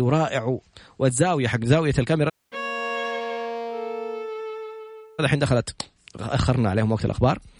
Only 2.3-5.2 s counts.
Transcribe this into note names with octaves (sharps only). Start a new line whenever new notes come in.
A#3 C#5
A4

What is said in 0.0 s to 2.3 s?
ورائع والزاوية حق زاوية الكاميرا